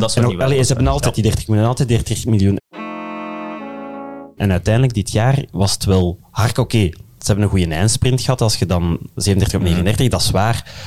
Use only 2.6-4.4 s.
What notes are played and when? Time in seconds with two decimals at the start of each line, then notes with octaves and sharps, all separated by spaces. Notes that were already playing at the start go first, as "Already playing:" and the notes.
2.73 F3 A3 D#4
3.58 E2 C#4